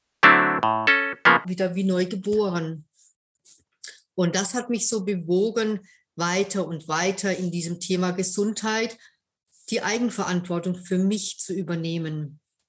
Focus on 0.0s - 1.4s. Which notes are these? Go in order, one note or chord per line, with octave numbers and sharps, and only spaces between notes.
D3 F#3 A3 C4 D4 E4
A2
C#4 A4
C#3 F3 A#3 B3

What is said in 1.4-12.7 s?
wieder wie neu geboren. Und das hat mich so bewogen, weiter und weiter in diesem Thema Gesundheit die Eigenverantwortung für mich zu übernehmen